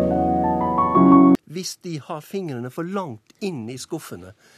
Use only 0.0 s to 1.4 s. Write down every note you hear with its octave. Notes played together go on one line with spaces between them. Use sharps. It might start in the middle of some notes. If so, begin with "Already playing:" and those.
Already playing: E2 C#3 F#3 B3 B4 C#5 D#5
F#5
A5
B5
C#6
C#3 F#3 C#4 E4 C#6
C#6